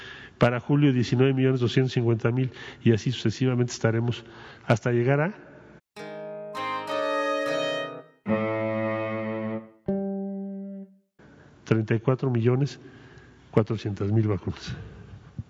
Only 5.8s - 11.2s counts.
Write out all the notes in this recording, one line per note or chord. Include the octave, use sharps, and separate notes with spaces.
D#3 G#3
G#2 C4 D#4 C6
D4 G4 A4 C#5 D#5
C3 D#3 E3 D#5
A2
G3